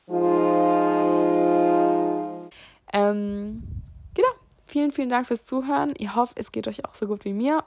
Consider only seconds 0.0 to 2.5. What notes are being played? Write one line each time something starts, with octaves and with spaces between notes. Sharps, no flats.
F3 G#3 D#4 F4